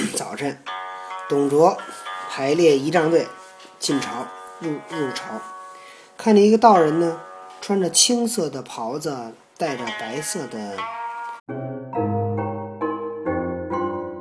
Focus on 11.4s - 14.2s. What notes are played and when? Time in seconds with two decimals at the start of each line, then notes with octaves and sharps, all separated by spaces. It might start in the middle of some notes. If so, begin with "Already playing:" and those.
11.49 C3 C#4 G#4 C#5
11.93 G#2 D#4 A#4 F5 A#5
12.37 G4 C#5 G5 A#5
12.81 D#4 A#4 D#5 G#5 C6
13.25 F2 D#4 G4 C5 D#5 G5
13.70 G2 F4 C5 G5 C6